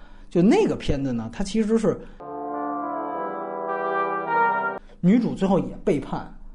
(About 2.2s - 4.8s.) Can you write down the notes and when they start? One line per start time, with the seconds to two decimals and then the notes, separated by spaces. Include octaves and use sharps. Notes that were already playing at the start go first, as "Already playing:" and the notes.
Already playing: D2 D3 F3
2.53 D4
2.82 E4
3.12 E2 E3 G3
3.69 G4
4.27 E2 C3 G3 A#4